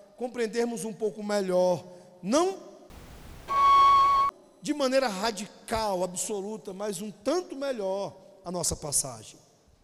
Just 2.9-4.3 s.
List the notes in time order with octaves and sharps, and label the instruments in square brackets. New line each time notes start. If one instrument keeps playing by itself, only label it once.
[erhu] C#6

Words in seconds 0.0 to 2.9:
compreendermos um pouco melhor, não